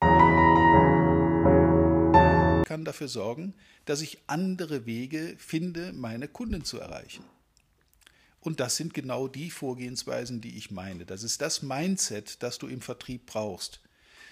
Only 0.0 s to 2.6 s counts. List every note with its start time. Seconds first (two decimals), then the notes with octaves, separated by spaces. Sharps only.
0.02 E2 C#3 F#3 A#5
0.19 B5
0.37 A#5
0.55 A#5
0.73 E2 C#3 F#3
1.43 E2 C#3 F#3
2.14 E2 C#3 F#3 A5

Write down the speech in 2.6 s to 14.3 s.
kann dafür sorgen, dass ich andere Wege finde, meine Kunden zu erreichen. Und das sind genau die Vorgehensweisen, die ich meine. Das ist das Mindset, das du im Vertrieb brauchst.